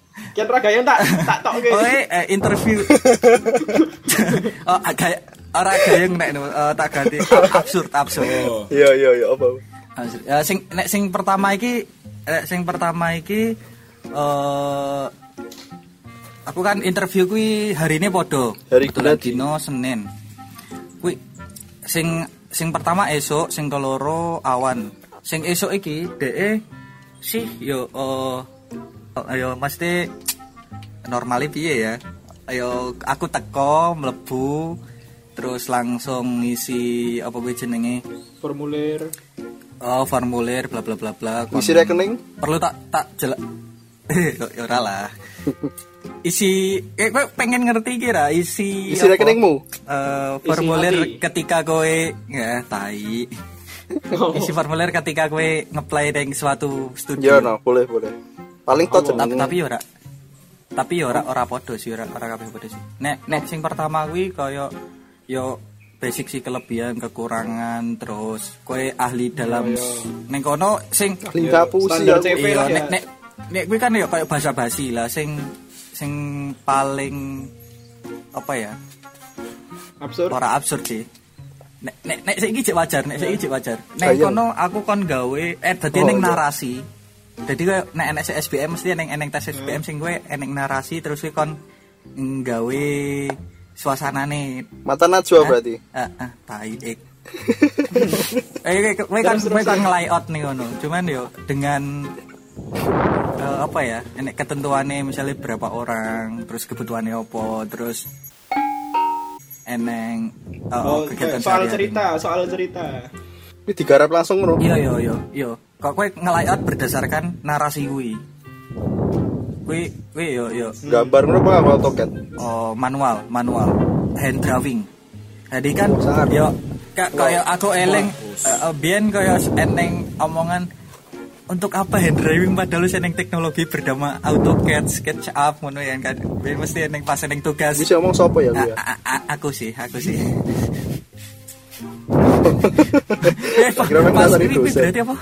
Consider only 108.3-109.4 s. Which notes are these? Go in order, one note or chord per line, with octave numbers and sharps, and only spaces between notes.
G5
D4 G#5
F#4 A#4 A#5